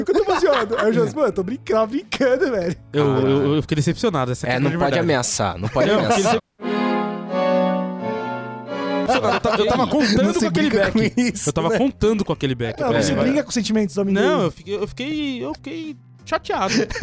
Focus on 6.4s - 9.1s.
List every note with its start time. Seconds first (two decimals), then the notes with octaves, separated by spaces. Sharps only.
6.62 F3 G#3 B3 F4 G#4
7.31 F#3 B3 D4 F#4 C#5
8.01 B2 A3 F4 A4 C#5
8.70 F#3 C#4 G#4 B4 D5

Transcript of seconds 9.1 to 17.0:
decepcionado. Eu tava, eu tava contando com aquele back. com isso, eu tava né? contando com aquele back. Não, falei, brinca com os sentimentos do amendoim. Não, eu fiquei, eu fiquei, eu fiquei chateado.